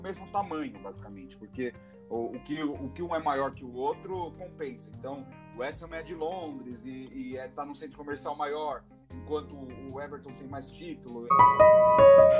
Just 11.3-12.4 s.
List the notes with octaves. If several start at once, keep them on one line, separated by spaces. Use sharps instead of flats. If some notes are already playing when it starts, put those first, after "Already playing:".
Already playing: C#6 D#6
B5
D#5
C#5
D#5